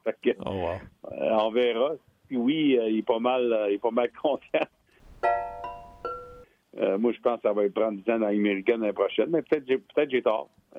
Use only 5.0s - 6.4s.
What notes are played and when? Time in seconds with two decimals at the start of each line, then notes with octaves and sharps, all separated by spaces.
5.23 B4 D5 F5 A5 A#5
5.64 B5
6.05 B4